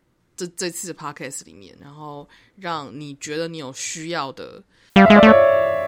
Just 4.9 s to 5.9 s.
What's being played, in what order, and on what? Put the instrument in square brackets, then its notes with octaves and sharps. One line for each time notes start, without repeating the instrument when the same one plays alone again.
[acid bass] G3 [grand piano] F5
[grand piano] E5
[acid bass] G#3
[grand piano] D5
[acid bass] A3 [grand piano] C#5